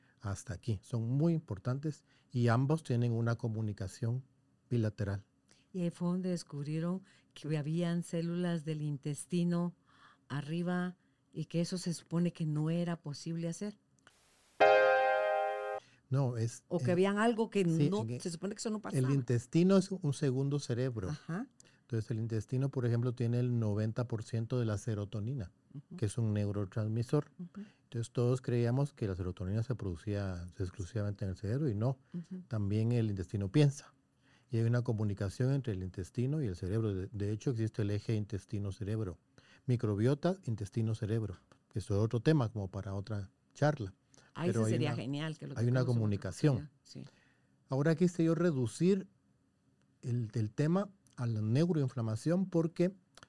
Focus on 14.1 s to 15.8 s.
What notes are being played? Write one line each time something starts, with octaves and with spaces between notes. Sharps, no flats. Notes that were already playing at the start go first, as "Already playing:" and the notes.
G#4 C5 D#5 F5 G5